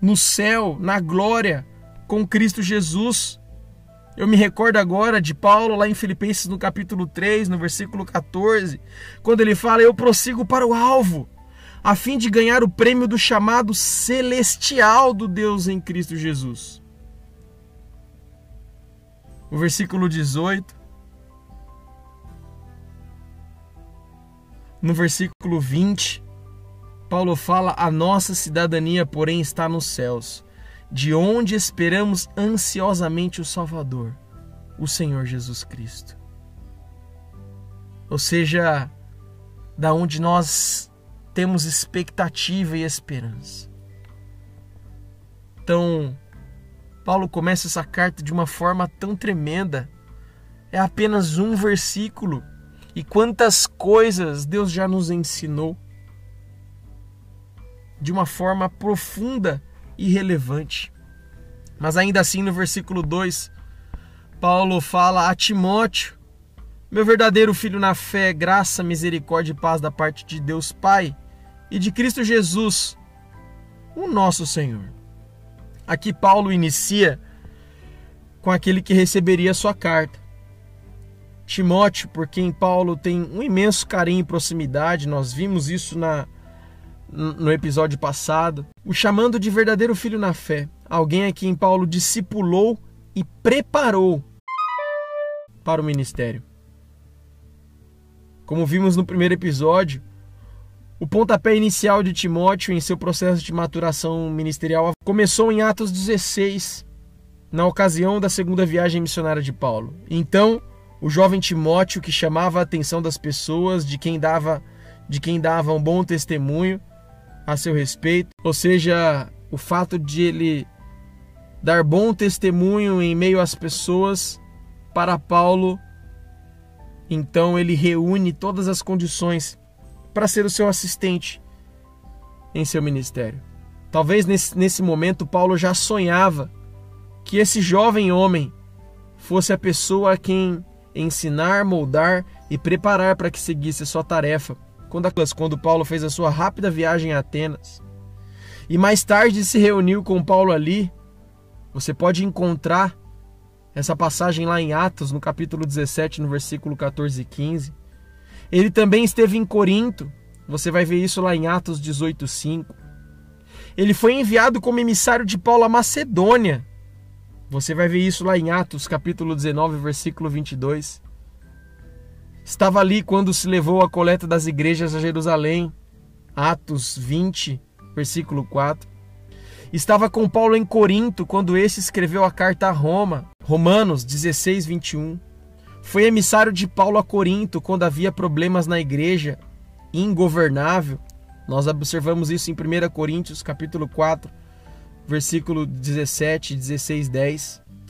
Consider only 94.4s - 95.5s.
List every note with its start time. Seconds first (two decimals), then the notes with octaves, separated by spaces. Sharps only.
94.48 C6
94.58 D#6
94.68 B5
94.79 D5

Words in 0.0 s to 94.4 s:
no céu, na glória, com Cristo Jesus. Eu me recordo agora de Paulo lá em Filipenses no capítulo 3, no versículo 14, quando ele fala: Eu prossigo para o alvo, a fim de ganhar o prêmio do chamado celestial do Deus em Cristo Jesus. O versículo 18. No versículo 20, Paulo fala: a nossa cidadania, porém, está nos céus, de onde esperamos ansiosamente o Salvador, o Senhor Jesus Cristo. Ou seja, da onde nós temos expectativa e esperança. Então, Paulo começa essa carta de uma forma tão tremenda. É apenas um versículo. E quantas coisas Deus já nos ensinou de uma forma profunda e relevante. Mas ainda assim, no versículo 2, Paulo fala a Timóteo: Meu verdadeiro filho na fé, graça, misericórdia e paz da parte de Deus Pai e de Cristo Jesus, o nosso Senhor. Aqui Paulo inicia com aquele que receberia sua carta. Timóteo, por quem Paulo tem um imenso carinho e proximidade, nós vimos isso na, no episódio passado, o chamando de verdadeiro filho na fé, alguém a quem Paulo discipulou e preparou